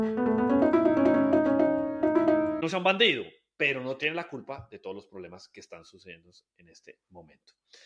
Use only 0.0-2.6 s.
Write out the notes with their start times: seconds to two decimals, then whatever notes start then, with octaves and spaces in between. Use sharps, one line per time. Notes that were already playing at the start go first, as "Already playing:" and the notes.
Already playing: A3
0.17 B3
0.26 A3
0.38 B3
0.49 C#4
0.62 D#4
0.73 E4
0.85 D#4
0.97 C#4
1.05 D#4
1.14 C#4
1.33 D#4
1.46 C#4
1.59 D#4
2.03 D#4
2.15 E4
2.28 D#4